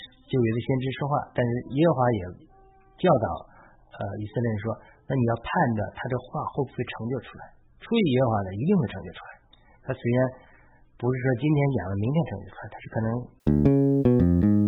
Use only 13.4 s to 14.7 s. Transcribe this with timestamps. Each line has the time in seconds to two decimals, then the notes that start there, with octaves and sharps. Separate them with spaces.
13.47 D2
13.65 C#3
14.05 B2
14.20 F2
14.43 G#2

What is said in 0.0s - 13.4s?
旧约的先知说话，但是耶和华也教导呃以色列人说，那你要盼着他这话会不会成就出来？出于耶和华的一定会成就出来。他虽然不是说今天讲了明天成就出来，他是可能